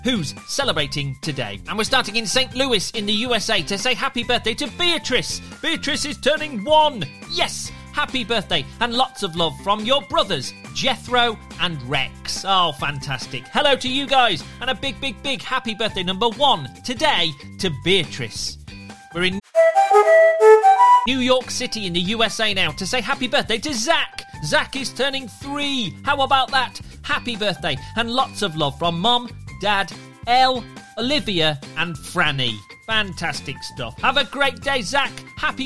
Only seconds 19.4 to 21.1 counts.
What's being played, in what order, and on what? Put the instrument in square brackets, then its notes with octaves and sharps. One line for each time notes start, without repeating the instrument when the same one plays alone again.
[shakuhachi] E5
G5
G#4
E5
A4
G5
B5